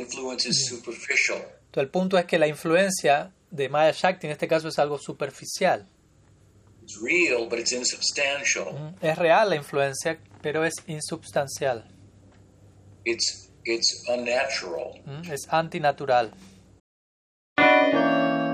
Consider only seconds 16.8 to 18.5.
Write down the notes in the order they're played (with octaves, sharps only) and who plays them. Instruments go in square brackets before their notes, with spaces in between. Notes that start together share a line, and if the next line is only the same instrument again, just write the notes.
[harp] C#4 E4 [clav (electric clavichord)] D4 [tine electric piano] F#4 B4 D6 [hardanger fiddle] D#5
[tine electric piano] E3 A#3 G6 [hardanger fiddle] C#5